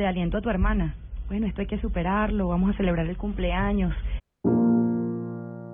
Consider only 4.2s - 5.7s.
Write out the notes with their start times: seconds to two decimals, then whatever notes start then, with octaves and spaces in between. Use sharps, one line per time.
4.44 A#2 F3 A#3